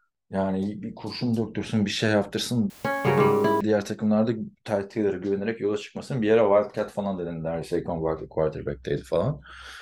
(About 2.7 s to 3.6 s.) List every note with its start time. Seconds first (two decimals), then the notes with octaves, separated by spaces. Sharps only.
2.85 C#4
3.05 G2 C#3 F#3 A#4
3.17 G#2 G3
3.44 E4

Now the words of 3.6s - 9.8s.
Diğer takımlarda Taylor'a güvenerek yola çıkmasın. Bir yere Wildcat falan dediler. Saquon Barkley quarterback'teydi falan.